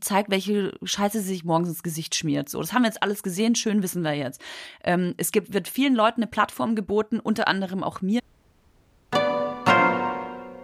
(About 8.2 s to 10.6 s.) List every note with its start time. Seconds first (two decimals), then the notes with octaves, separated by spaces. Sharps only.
9.12 B3 D5
9.66 F#3 B3 F4 A#4 C5